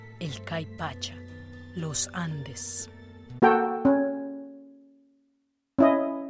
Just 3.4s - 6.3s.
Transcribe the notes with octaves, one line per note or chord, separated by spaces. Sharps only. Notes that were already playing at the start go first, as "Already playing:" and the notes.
A#3 F#4 A4 G5
C#4
C#4 E4 D#5